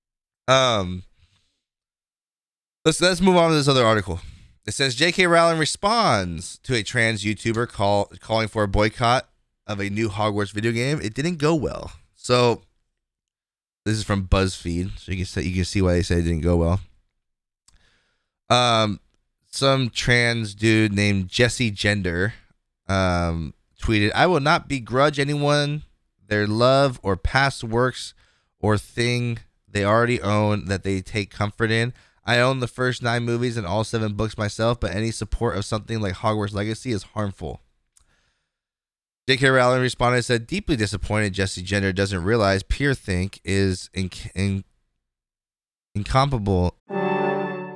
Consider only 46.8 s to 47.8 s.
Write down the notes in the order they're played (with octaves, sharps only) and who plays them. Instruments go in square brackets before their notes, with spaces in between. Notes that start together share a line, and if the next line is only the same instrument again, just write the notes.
[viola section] D3 F#3 A5 [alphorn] G3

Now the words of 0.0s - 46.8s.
Um. Let's let's move on to this other article. It says J.K. Rowling responds to a trans YouTuber call calling for a boycott of a new Hogwarts video game. It didn't go well. So this is from BuzzFeed, so you can see, you can see why they say it didn't go well. Um, some trans dude named Jesse Gender um tweeted, "I will not begrudge anyone their love or past works or thing they already own that they take comfort in. I own the first nine movies and all seven books myself, but any support of something like Hogwarts Legacy is harmful. J.K. Rowling responded and said, deeply disappointed Jesse Gender doesn't realize peer think is in, in, incomparable.